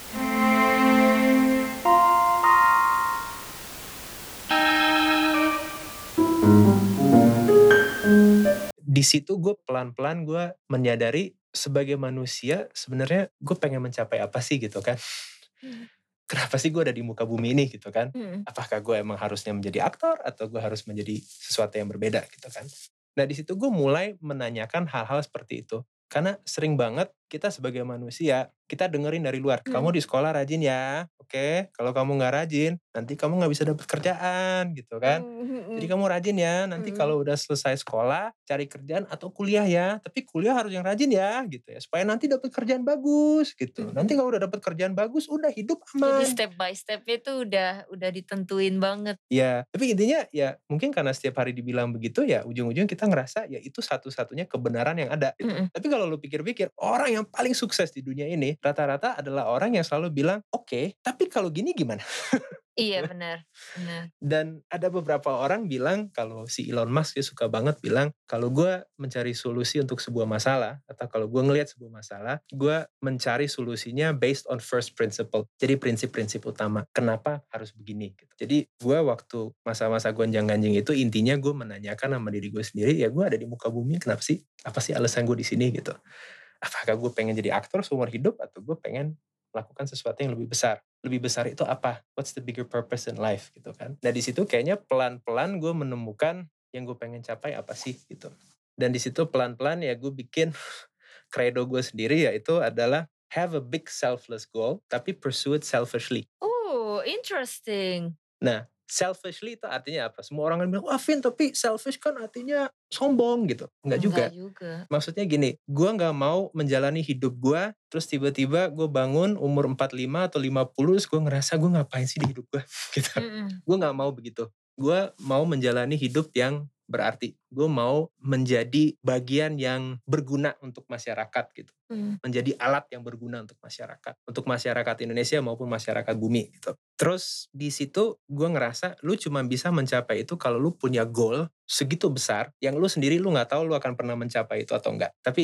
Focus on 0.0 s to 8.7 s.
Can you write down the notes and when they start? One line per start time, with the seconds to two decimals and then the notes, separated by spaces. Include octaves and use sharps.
0.13 A3 C4
1.85 F4 F5 A#5 C6
2.43 A#5 C6 C#6 D#6 F6 A#6
4.51 D#4 G5 G#5 E6
5.34 D5
6.18 E4
6.43 G#2
6.65 G3
6.98 C#3
7.12 A#2
7.48 G#4
7.71 G6
8.04 G#3
8.45 D5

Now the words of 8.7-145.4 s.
Di situ gue pelan pelan gue menyadari sebagai manusia sebenarnya gue pengen mencapai apa sih gitu kan. Hmm. kenapa sih gue ada di muka bumi ini gitu kan? Hmm. apakah gue emang harusnya menjadi aktor atau gue harus menjadi sesuatu yang berbeda gitu kan? Nah di situ gue mulai menanyakan hal-hal seperti itu. Karena sering banget kita sebagai manusia kita dengerin dari luar hmm. kamu di sekolah rajin ya oke okay? kalau kamu nggak rajin nanti kamu nggak bisa dapat kerjaan gitu kan hmm. hmm, hmm. jadi kamu rajin ya nanti hmm. kalau udah selesai sekolah cari kerjaan atau kuliah ya tapi kuliah harus yang rajin ya gitu ya supaya nanti dapat kerjaan bagus gitu hmm. nanti kalau udah dapat kerjaan bagus udah hidup aman jadi step by step itu udah udah ditentuin banget ya tapi intinya ya mungkin karena setiap hari dibilang begitu ya ujung-ujung kita ngerasa ya itu satu-satunya kebenaran yang ada gitu. hmm. tapi kalau lu pikir-pikir orang yang paling sukses di dunia ini rata-rata adalah orang yang selalu bilang, oke, okay, tapi kalau gini gimana? Iya benar, benar. Dan ada beberapa orang bilang kalau si Elon Musk dia suka banget bilang kalau gue mencari solusi untuk sebuah masalah atau kalau gue ngelihat sebuah masalah, gue mencari solusinya based on first principle. Jadi prinsip-prinsip utama. Kenapa harus begini? Gitu. Jadi gue waktu masa-masa gonjang ganjing itu intinya gue menanyakan sama diri gue sendiri, ya gue ada di muka bumi, kenapa sih? Apa sih alasan gue di sini gitu? Apakah gue pengen jadi aktor seumur hidup atau gue pengen melakukan sesuatu yang lebih besar. Lebih besar itu apa? What's the bigger purpose in life gitu kan? Nah di situ kayaknya pelan-pelan gue menemukan yang gue pengen capai apa sih gitu. Dan di situ pelan-pelan ya gue bikin credo gue sendiri yaitu adalah have a big selfless goal tapi pursue it selfishly. Oh, interesting. Nah, selfishly itu artinya apa? Semua orang kan bilang, wah Vin tapi selfish kan artinya sombong gitu. Enggak juga. juga. Maksudnya gini, gue gak mau menjalani hidup gue, terus tiba-tiba gue bangun umur 45 atau 50, terus gue ngerasa gue ngapain sih di hidup gue gitu. Mm -mm. Gue gak mau begitu. Gue mau menjalani hidup yang berarti gue mau menjadi bagian yang berguna untuk masyarakat gitu. Hmm. menjadi alat yang berguna untuk masyarakat untuk masyarakat Indonesia maupun masyarakat bumi gitu. Terus di situ gue ngerasa lu cuma bisa mencapai itu kalau lu punya goal segitu besar yang lu sendiri lu nggak tahu lu akan pernah mencapai itu atau enggak tapi